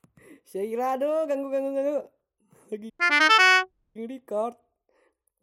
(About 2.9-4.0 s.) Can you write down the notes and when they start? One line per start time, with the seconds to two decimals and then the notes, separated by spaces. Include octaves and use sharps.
3.01 F4
3.10 D4
3.20 D#4
3.29 A4
3.39 F#4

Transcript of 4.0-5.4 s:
nge-record.